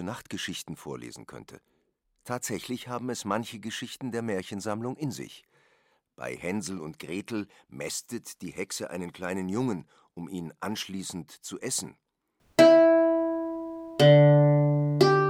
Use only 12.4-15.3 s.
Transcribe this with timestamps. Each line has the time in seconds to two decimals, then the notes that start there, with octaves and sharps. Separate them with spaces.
12.59 E4
14.00 D3
15.01 G4